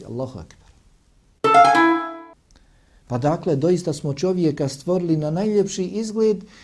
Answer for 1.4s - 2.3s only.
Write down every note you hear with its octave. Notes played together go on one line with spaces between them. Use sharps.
A4
F5
G#5
E4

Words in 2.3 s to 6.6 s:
Pa dakle, doista smo čovjeka stvorili na najljepši izgled